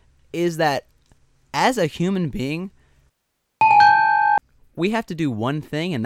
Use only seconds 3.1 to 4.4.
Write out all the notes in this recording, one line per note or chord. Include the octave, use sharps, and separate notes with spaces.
A5
G#5
G6